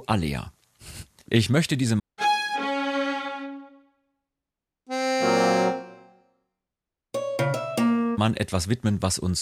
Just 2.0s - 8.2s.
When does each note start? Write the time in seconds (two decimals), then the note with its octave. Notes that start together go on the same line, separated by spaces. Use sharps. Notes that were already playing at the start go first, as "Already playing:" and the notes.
2.20 G#5
2.60 C#4
4.90 C4
5.21 A#2 F#3 A#3
7.14 C#5
7.39 C#3
7.54 E5
7.77 A#3